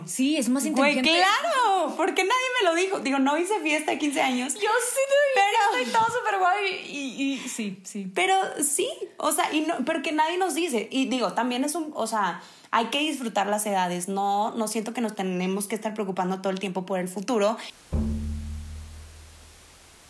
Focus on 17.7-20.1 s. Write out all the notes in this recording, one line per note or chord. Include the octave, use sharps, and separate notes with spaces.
D#1 D2